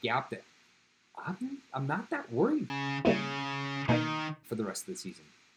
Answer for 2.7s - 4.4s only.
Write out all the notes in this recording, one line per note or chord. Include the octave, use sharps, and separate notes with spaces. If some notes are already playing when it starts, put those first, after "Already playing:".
Already playing: C#3
C#3 G3 A#3 E4
B2 D#3 A#3 D#4